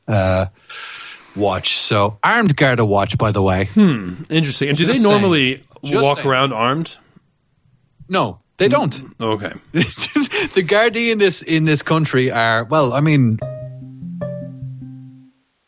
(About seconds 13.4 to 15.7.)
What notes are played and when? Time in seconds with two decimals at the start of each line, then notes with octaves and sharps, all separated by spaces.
13.41 C3 D#5
13.62 C3
13.82 C4
14.02 F3
14.21 C3 D5
14.42 C4
14.62 C3
14.82 C4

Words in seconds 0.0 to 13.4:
uh, watch. So, armed Garda watch, by the way. Hmm. Interesting. And do they normally Just walk saying. around armed? No, they don't. Okay. the Gardaí in this in this country are well, I mean,